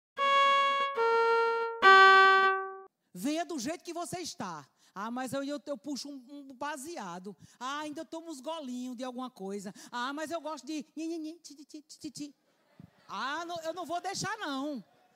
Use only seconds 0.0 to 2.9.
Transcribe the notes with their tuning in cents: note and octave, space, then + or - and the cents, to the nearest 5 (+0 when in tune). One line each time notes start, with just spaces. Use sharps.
C#5 +0
A#4 -25
G4 -30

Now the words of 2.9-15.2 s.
venha do jeito que você está. Ah, mas eu, eu, eu puxo um, um, baseado. Ah, ainda tomo uns golinhos de alguma coisa. Ah, mas eu gosto de. Ah, não, eu não vou deixar, não.